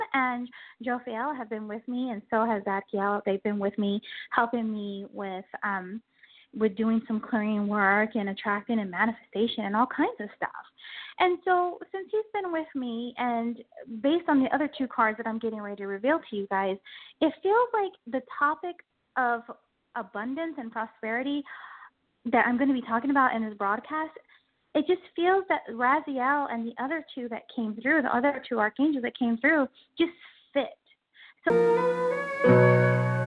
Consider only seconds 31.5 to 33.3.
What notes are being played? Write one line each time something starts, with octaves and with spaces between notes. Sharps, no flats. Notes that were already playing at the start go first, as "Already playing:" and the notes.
Already playing: F3 A#3 A#4
B4
C#5
B2 F#3 B3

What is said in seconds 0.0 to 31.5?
and Jophiel have been with me, and so has Zadkiel. They've been with me, helping me with, um, with doing some clearing work and attracting and manifestation and all kinds of stuff. And so, since he's been with me, and based on the other two cards that I'm getting ready to reveal to you guys, it feels like the topic of abundance and prosperity that I'm going to be talking about in this broadcast it just feels that Raziel and the other two that came through, the other two archangels that came through, just fit. So